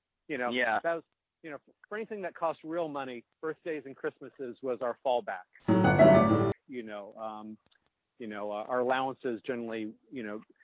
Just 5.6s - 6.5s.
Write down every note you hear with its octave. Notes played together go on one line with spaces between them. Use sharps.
A2 F#3
G1 F#5
G2 F#3 E5
A1 D5
A2 G3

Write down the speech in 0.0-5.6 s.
You know, Yeah. that was you know for anything that cost real money, birthdays and Christmases was our fallback.